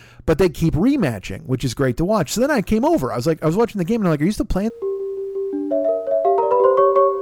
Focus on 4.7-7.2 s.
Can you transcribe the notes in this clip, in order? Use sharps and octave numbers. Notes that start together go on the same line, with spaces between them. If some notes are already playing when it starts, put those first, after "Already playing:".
Already playing: A#4
G4
G4
G4
G4
D4
C#5 E5
E5
A#4
C#5 E5
G4 F5
A#4 A#5
D5
B4 B5
G4 C5 C6
G4 C#5 C#6
G4 C#5 C#6